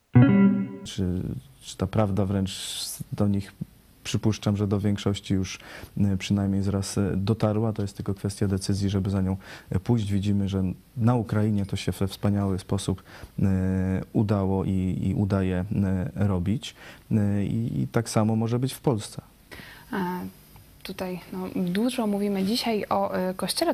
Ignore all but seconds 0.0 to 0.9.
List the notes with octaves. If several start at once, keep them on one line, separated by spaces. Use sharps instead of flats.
B2
C#4
G3